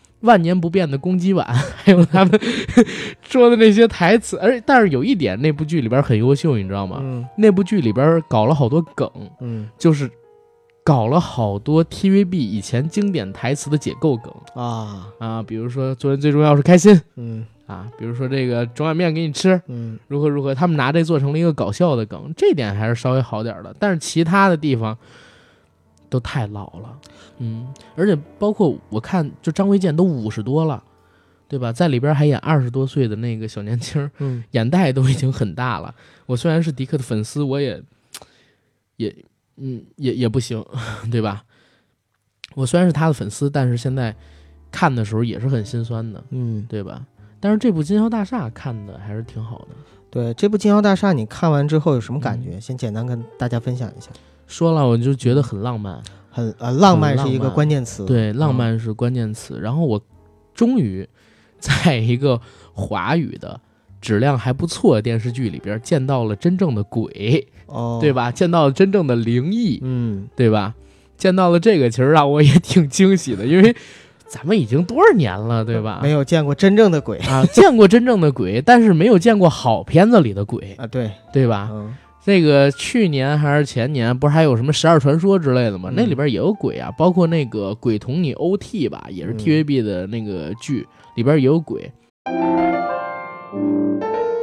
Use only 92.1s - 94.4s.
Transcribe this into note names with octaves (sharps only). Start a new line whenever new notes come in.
F3 C4 E4 G5
A5
F5
D5
C5
A2 G3 D4
A4
A#4